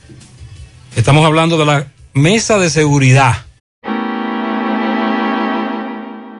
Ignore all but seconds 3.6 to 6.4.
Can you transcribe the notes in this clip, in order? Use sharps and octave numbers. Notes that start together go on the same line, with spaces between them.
A3 B3 C#4 E4 G4 A#4